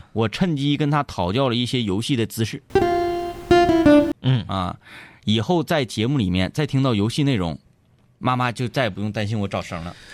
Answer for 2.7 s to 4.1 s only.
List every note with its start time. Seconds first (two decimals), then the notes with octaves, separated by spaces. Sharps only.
2.75 G4
2.82 F4
3.51 F4
3.69 E4
3.86 D4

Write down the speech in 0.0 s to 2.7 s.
我趁机跟他讨教了一些游戏的姿势。